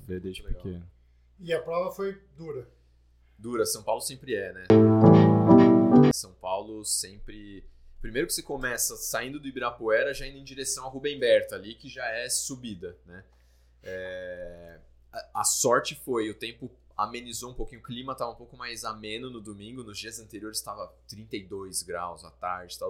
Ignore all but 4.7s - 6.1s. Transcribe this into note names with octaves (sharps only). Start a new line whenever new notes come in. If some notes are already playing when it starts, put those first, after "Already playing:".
Already playing: A2 A3 E4 G4
A2 E3 G3
B2 G3 E4
D3 B3 G4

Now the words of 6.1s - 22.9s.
São Paulo sempre. Primeiro que você começa saindo do Ibirapuera, já indo em direção a Rubem Berto ali, que já é subida, né? É, A, a sorte foi, o tempo amenizou um pouquinho, o clima estava um pouco mais ameno no domingo, nos dias anteriores estava 32 graus à tarde, tal.